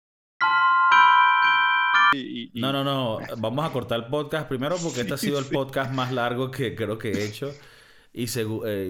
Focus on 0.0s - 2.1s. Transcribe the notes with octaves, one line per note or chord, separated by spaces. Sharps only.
A5 C6 F6 B6
B5 E6 G6 D7 G7
G6 D7 G7
D6 F6 A6 D7 G7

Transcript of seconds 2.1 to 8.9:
y- y- No, no, no. Vamos a cortar el podcast primero porque este ha Sí, sido el podcast más largo que creo que he hecho. Y, eh,